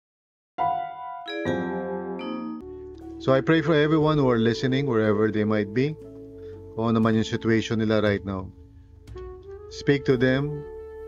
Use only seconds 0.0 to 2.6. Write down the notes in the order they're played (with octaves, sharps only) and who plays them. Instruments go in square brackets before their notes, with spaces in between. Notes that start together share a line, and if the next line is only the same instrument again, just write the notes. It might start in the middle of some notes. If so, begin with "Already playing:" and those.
[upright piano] F5 F#5 B5
[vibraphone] E4 G#4 D5
[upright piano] F2 [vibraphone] F#3 G4 G#5
[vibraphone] A#3 D#4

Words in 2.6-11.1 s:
So I pray for everyone who are listening wherever they might be. Kung ano naman yung situation nila right now. Speak to them.